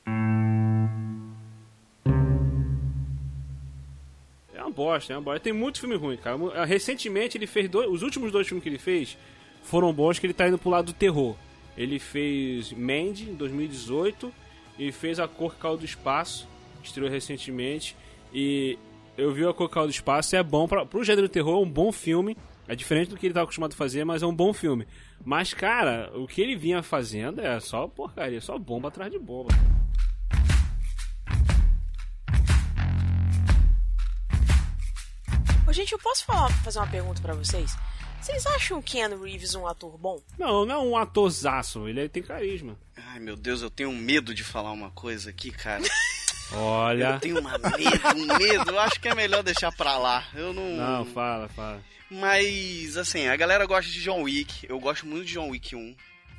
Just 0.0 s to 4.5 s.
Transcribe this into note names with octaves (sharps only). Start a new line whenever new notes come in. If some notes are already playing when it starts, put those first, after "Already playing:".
A2
C#2 C3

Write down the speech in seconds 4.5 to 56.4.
É uma bosta, é uma bosta. Tem muito filme ruim, cara. Mu- Recentemente ele fez dois. Os últimos dois filmes que ele fez foram bons, que ele tá indo pro lado do terror. Ele fez Mandy em 2018 e fez A Cor que Caiu do Espaço, estreou recentemente. E eu vi A Cor que Caiu do Espaço, é bom pra, pro gênero terror, é um bom filme. É diferente do que ele tá acostumado a fazer, mas é um bom filme. Mas, cara, o que ele vinha fazendo é só porcaria, só bomba atrás de bomba. Ô, gente, eu posso falar- fazer uma pergunta pra vocês? Vocês acham o Ken Reeves um ator bom? Não, não é um atorzaço, ele tem carisma. Ai, meu Deus, eu tenho medo de falar uma coisa aqui, cara. Olha. Eu tenho uma medo, um medo. Eu acho que é melhor deixar pra lá. Eu não. Não, fala, fala. Mas, assim, a galera gosta de John Wick. Eu gosto muito de John Wick 1.